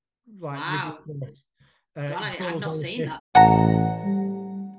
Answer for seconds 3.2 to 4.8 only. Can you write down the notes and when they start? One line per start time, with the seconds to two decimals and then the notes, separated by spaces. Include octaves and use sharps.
3.35 A1 F#5 A5 A#5
4.04 G3